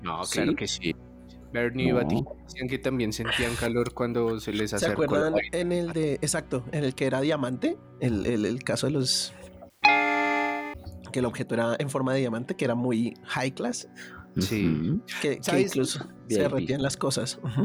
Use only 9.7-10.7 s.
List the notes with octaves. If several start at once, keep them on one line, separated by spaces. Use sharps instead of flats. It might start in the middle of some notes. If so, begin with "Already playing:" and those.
D4 G#4 F5 G#5